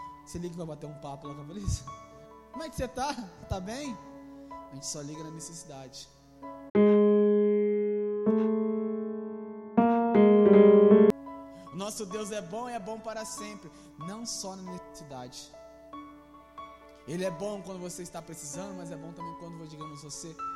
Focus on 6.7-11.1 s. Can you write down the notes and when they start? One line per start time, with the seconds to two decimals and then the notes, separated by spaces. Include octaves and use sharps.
6.75 G#3
8.26 A3
9.77 A#3
10.15 G#3
10.46 G3
10.53 G#3
10.91 A3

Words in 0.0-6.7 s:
Você liga para bater um papo lá com a polícia? Como é que você tá? Tá bem? A gente só liga na necessidade.